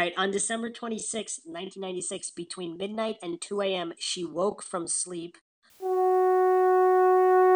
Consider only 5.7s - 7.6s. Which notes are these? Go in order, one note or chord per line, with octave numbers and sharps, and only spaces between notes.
F#4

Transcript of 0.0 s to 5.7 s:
right, on December 26, 1996, between midnight and 2 a.m., she woke from sleep,